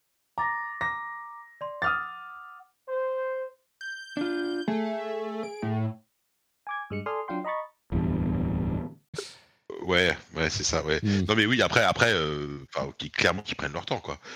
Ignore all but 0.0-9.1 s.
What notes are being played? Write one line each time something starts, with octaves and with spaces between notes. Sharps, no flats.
A#5 D6 A6 A#6
A#5 D6 A#6
D5 C6
F#5 D6 D#6 F6 A6
C5
G6
D4 F4
A3 G#4
D7
A2
G#5 D6 G#6
G2 G#3 C#7
A4 D5 G#5 C6 D#6 F6
F#3 D4 F4 F5 G5 C6
D#5 A#5 B5 C#6 A6
D1 E2 G2